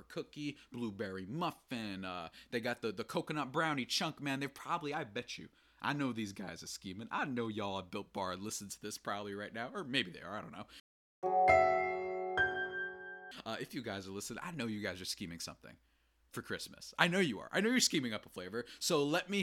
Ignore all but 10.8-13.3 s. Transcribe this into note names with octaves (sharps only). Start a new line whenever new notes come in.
F#3 G#4
E5 C7
G6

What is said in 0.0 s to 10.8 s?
cookie, blueberry muffin. Uh, they got the, the coconut brownie chunk, man. They're probably, I bet you, I know these guys are scheming. I know y'all at Built Bar listen to this probably right now, or maybe they are. I don't know.